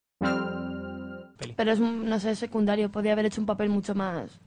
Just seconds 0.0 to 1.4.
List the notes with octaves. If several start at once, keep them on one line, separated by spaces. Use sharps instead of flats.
F2 G3 C4 F6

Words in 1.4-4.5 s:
peli. Pero es, no sé, secundario, podía haber hecho un papel mucho más...